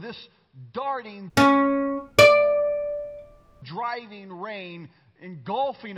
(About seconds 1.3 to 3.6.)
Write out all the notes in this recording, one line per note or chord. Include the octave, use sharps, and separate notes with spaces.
C#4
D5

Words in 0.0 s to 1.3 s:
this darting,